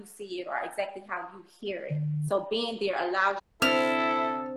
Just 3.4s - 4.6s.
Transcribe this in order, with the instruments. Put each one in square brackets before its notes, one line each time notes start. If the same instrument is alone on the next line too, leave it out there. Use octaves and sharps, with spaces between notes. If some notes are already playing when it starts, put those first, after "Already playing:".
[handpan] C4 D4 [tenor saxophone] E4 [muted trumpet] A4 [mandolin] F6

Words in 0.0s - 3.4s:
see it or exactly how you hear it so being there allows